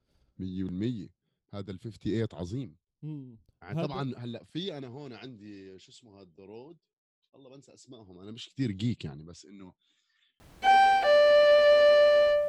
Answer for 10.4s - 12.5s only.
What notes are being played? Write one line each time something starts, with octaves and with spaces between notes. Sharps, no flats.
G5
D5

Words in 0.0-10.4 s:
100% هذا ال 58 عظيم. مم. يعني هذا- طبعا هلأ في أنا هون عندي شو اسمه هذا رود. والله بنسى أسمائهم. أنا مش كتير جيك يعني بس إنه